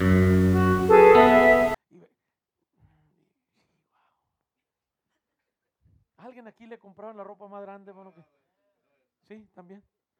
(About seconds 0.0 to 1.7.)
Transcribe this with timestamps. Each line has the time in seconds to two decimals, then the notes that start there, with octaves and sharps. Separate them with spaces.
0.01 F#2
0.54 F#4
0.89 G#4 A4 B4
1.14 B3 A4 E5